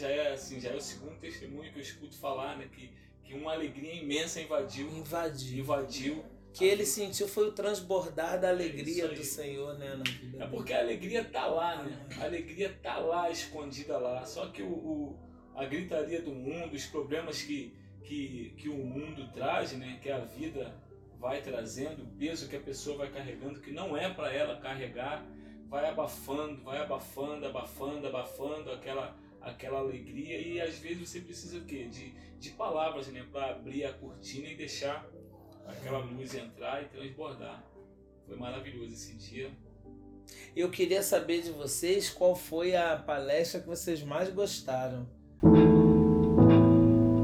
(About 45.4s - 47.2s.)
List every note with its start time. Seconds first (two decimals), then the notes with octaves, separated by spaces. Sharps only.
45.43 E2 D#3 A3 E4 A4
46.37 A2 E3 B3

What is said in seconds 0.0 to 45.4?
já é assim, já é o segundo testemunho que eu escuto falar, né, que, que uma alegria imensa invadiu, Invadiu. invadiu. que ele sentiu foi o transbordar da alegria É do Senhor, né, na vida É porque a alegria tá lá, né? A alegria tá lá, escondida lá. Só que o, o- a gritaria do mundo, os problemas que, que, que o mundo traz, né? Que a vida vai trazendo, o peso que a pessoa vai carregando, que não é para ela carregar, vai abafando, vai abafando, abafando, abafando aquela, aquela alegria. E às vezes você precisa o quê? De, de palavras, né? Para abrir a cortina e deixar aquela luz entrar e transbordar. Foi maravilhoso esse dia. Eu queria saber de vocês qual foi a palestra que vocês mais gostaram,